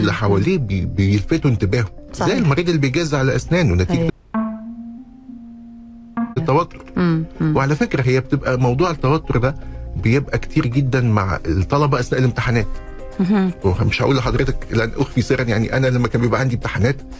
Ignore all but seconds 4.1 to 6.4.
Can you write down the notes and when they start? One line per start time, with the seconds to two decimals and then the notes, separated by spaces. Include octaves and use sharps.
4.34 A3
4.65 A#3
4.98 C4
5.28 A#3
6.17 A#3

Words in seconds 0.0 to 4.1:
اللي حواليه بي بيلفتوا انتباهه. صحيح. زي المريض اللي بيجز على أسنانه نتيجة أيوة.